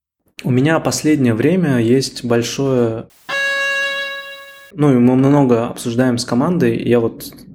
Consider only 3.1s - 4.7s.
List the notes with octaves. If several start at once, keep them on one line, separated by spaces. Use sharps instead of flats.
C#5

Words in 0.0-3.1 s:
У меня последнее время есть большое...